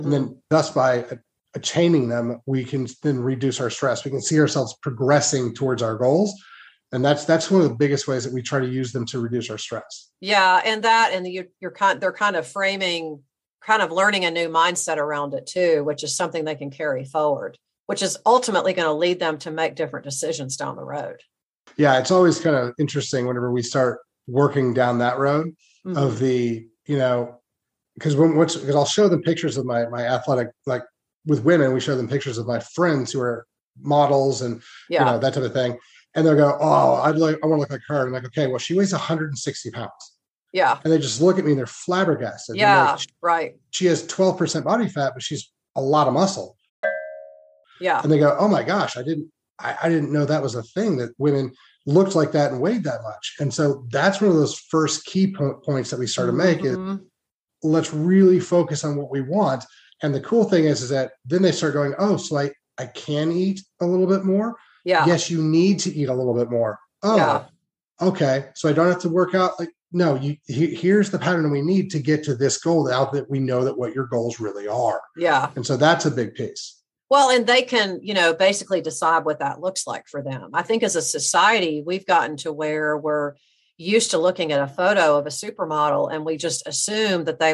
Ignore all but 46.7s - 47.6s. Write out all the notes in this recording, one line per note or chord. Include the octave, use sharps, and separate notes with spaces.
C#5 D#5 F5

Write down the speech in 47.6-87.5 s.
Yeah, and they go, "Oh my gosh, I didn't I, I didn't know that was a thing that women." looked like that and weighed that much and so that's one of those first key po- points that we start to make mm-hmm. is let's really focus on what we want and the cool thing is, is that then they start going, oh, so I, I can eat a little bit more. Yeah. Yes, you need to eat a little bit more. Oh, yeah. okay. So I don't have to work out. Like, no, you he, here's the pattern we need to get to this goal now that we know that what your goals really are. Yeah. And so that's a big piece. Well, and they can, you know, basically decide what that looks like for them. I think as a society, we've gotten to where we're used to looking at a photo of a supermodel and we just assume that they